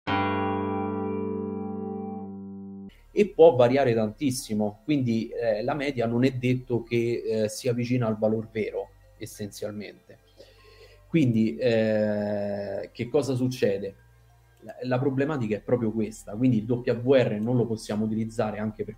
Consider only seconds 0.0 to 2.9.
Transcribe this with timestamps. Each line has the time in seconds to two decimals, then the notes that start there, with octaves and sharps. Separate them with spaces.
0.07 G2 A3 G4 C#5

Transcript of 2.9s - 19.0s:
e può variare tantissimo, quindi eh, la media non è detto che eh, sia vicina al valore vero essenzialmente. Quindi eh, che cosa succede? La, la, problematica è proprio questa, quindi il WR non lo possiamo utilizzare anche per